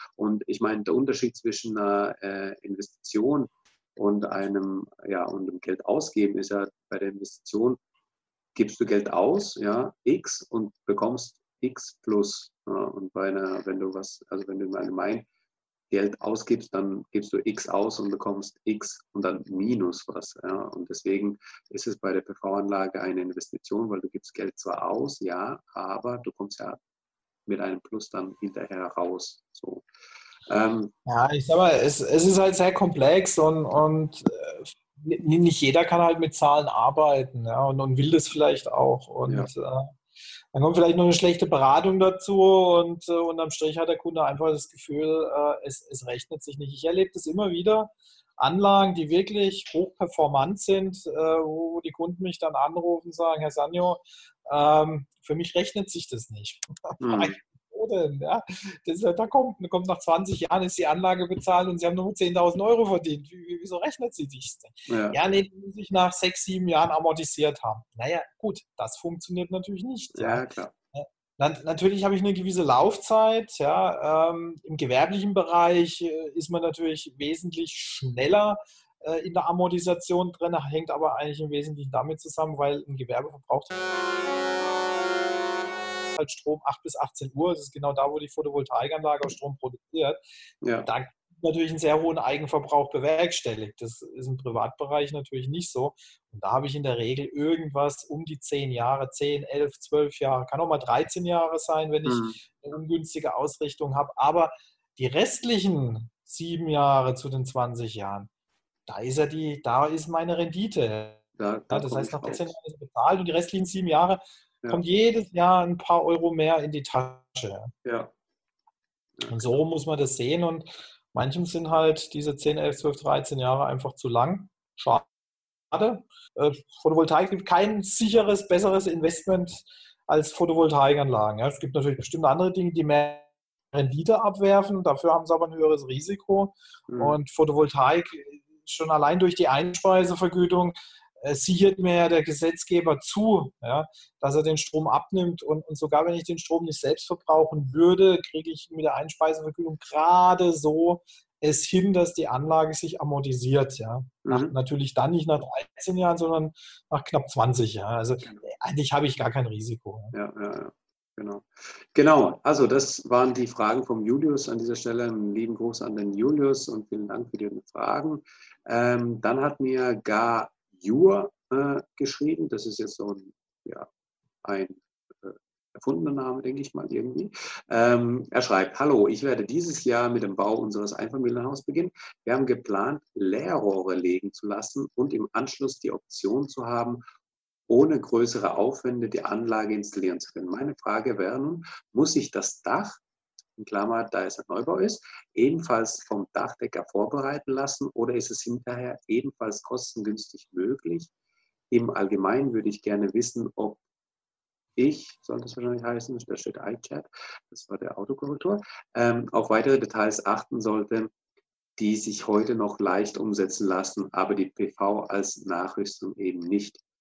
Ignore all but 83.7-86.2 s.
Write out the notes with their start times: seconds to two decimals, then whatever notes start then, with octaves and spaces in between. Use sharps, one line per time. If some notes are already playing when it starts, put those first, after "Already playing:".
Already playing: G#2 F#3
83.89 F4
84.25 C#4
84.59 D4
84.94 F4
85.29 F4
85.64 G#2 F#3 F#4